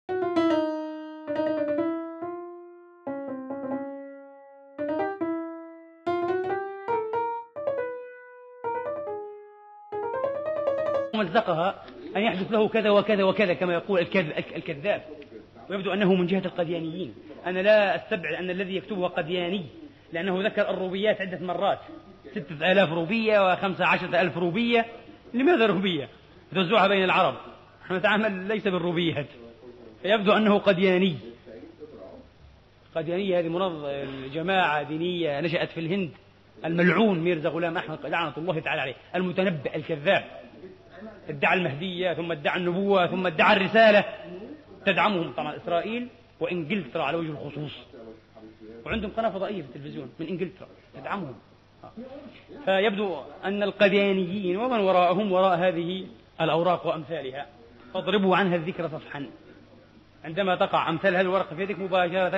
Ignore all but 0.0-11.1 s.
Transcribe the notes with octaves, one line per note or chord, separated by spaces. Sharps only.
F#4
F4
E4
D#4
D4
D#4
D#4
D4
D4
E4
F4
C#4
C4
C#4
C4
C#4
D4
D#4
G4
E4
F4
F4
F#4
F#4
G4
A#4
A4
A#4
D5
C#5
B4
A#4
B4
D5
D5
G#4
G#4
A#4
C5
C#5
D5
D#5
D5
C#5
D#5
D5
C#5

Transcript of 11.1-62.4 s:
مزقها أن يحدث له كذا وكذا وكذا كما يقول الكذاب. ويبدو أنه من جهة القديانيين. أنا لا أستبعد أن الذي يكتبه قدياني لأنه ذكر الروبيات عدة مرات. ستة آلاف روبية وخمسة عشرة ألف روبية. لماذا روبية؟ توزعها بين العرب. نحن نتعامل ليس بالروبيات. فيبدو أنه قدياني. قديانية هذه منظمة جماعة دينية نشأت في الهند. الملعون ميرزا غلام أحمد لعنة الله تعالى عليه. المتنبئ الكذاب. ادعى المهدية ثم ادعى النبوة ثم ادعى الرسالة. تدعمهم طبعا إسرائيل وإنجلترا على وجه الخصوص. وعندهم قناة فضائية في التلفزيون من إنجلترا. تدعمهم. فيبدو أن القديانيين ومن وراءهم وراء هذه الأوراق وأمثالها فاضربوا عنها الذكر صفحا. عندما تقع أمثال هذه الورقة في يدك مباشرة